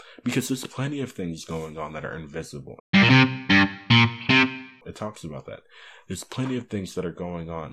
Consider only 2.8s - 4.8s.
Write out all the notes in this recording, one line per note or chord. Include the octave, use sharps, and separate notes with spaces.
G2
A#2
C3
G2
A#2
C3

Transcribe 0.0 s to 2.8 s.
Because there's plenty of things going on that are invisible.